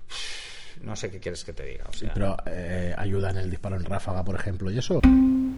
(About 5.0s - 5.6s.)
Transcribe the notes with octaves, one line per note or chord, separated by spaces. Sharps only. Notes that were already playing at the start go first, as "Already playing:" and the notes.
C4